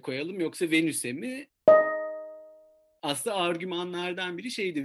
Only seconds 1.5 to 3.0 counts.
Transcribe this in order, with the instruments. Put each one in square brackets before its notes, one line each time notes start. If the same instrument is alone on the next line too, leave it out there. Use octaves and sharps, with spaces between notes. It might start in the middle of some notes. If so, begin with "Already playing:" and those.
[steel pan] D#5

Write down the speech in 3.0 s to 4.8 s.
Aslında argümanlardan biri şeydi.